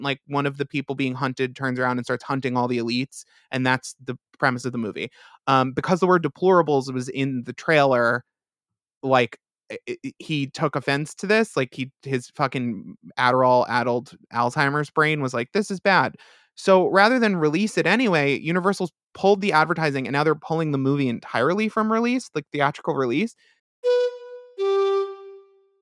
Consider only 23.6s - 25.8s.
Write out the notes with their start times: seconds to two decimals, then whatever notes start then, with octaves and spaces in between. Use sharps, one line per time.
23.84 B4
24.58 G4